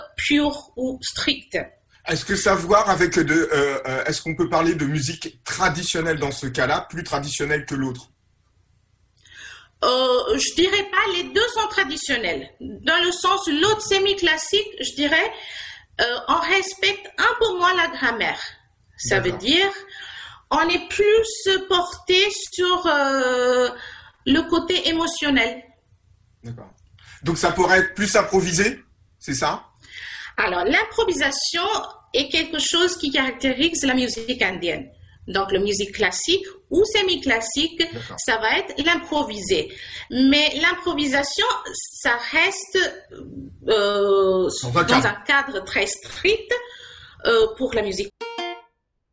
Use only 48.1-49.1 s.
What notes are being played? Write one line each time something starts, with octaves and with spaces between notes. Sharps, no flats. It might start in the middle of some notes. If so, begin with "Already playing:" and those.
A#4
F4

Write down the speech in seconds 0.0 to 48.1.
pure ou stricte. Est-ce que ça a voir avec de, euh, euh, est-ce qu'on peut parler de musique traditionnelle dans ce cas-là, plus traditionnelle que l'autre? Euh, Je dirais pas, les deux sont traditionnels. Dans le sens, l'autre semi-classique, je dirais, euh, on respecte un peu moins la grammaire. Ça veut dire, on est plus porté sur le côté émotionnel. D'accord. Donc ça pourrait être plus improvisé, c'est ça? Alors, l'improvisation est quelque chose qui caractérise la musique indienne. Donc, la musique classique ou semi-classique, ça va être l'improvisé. Mais l'improvisation, ça reste euh, dans un cadre très strict. Euh, pour la musique